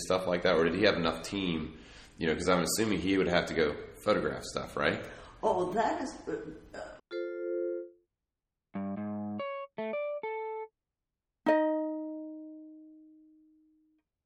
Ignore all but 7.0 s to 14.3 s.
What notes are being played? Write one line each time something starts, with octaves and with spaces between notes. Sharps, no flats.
F4 A4 C5
G2
G#2
C#5
A3
D5
A4
D#4 D#5